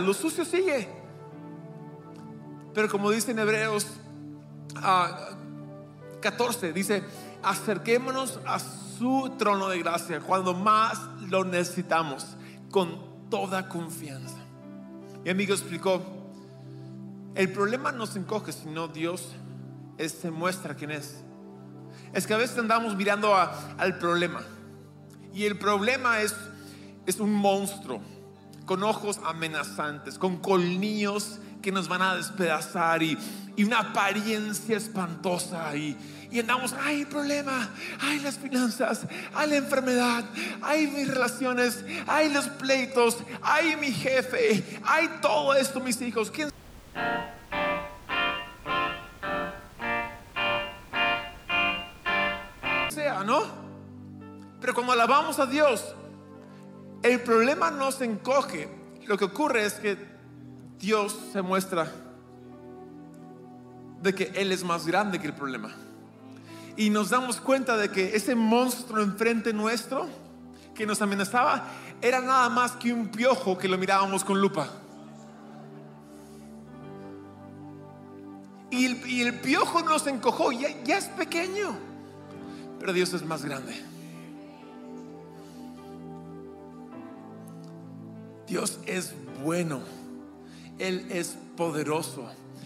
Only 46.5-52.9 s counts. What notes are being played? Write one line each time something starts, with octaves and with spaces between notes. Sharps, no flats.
F2 D3 A#3
F2 D3 G3 D4
D3 G3 C4 F4
D3 F3 C4 F4
F2 D3 G3
A#2 A#3 D4
A#2 G3 D4 F4
C3 A#3 D4 F4
G2 F3 D4 F4
G2 D3 G3 D4 F4
C3 F3 D4 F4